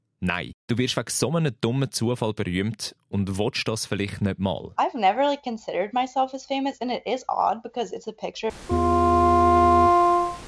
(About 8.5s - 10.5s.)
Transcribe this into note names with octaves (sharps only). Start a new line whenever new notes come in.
E2 F4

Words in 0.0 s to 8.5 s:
Nein, du wirst wegen so einem dummen Zufall berühmt und willst das vielleicht nicht mal. I've never like considered myself as famous and it is odd because it's a picture